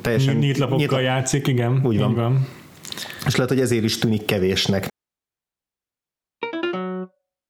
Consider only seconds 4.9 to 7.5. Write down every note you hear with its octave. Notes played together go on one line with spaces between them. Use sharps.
A#4
E4
F4
F#3